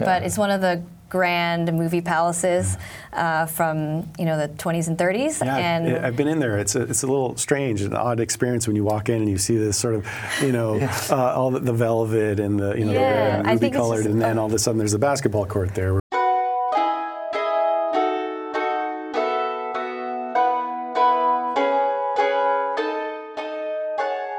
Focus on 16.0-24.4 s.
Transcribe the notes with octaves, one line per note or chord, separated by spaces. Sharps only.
F#4 B4 F#5
E4 G#4 D#5
E4 G#4 D#5
D#4 F#4 A4
D#4 F#4 A4
B3 F#4 A4 E5
B3 F#4 A4 E5
B3 E4 B4 F#5
B3 E4 B4 F#5
C#4 G#4 B4
C#4 G#4 B4
D#4 A4 D#5 A5
D#4 A4 D#5 A5
G#4 C#5 F#5 A5